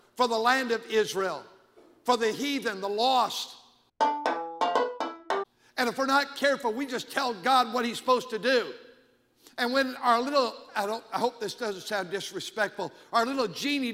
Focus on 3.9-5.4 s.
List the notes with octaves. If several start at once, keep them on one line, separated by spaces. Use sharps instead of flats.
D4
E3
F3
B4
E4
G3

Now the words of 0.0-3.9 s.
for the land of Israel for the heathen, the lost.